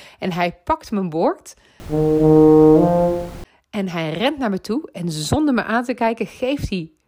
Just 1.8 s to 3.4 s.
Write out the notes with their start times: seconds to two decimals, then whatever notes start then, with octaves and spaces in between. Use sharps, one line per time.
1.90 D#3
2.20 D#3
2.78 F3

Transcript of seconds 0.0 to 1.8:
En hij pakt mijn bord